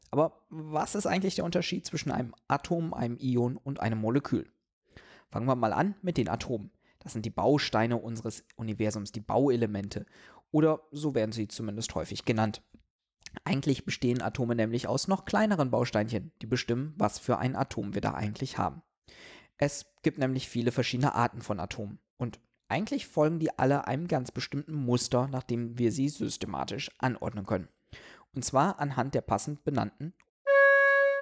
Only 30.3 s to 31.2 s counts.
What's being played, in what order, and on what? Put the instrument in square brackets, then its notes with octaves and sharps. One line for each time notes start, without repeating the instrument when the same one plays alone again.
[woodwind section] C#5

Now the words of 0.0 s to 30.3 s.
Aber was ist eigentlich der Unterschied zwischen einem Atom, einem Ion und einem Molekül? Fangen wir mal an mit den Atomen. Das sind die Bausteine unseres Universums, die Bauelemente. Oder so werden sie zumindest häufig genannt. Eigentlich bestehen Atome nämlich aus noch kleineren Bausteinchen, die bestimmen, was für ein Atom wir da eigentlich haben. Es gibt nämlich viele verschiedene Arten von Atomen. Und eigentlich folgen die alle einem ganz bestimmten Muster, nach dem wir sie systematisch anordnen können. Und zwar anhand der passend benannten